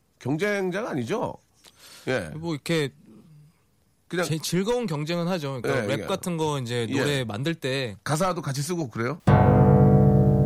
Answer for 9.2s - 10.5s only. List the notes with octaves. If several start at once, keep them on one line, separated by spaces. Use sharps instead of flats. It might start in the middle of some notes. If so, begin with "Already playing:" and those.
G1 C#2 B2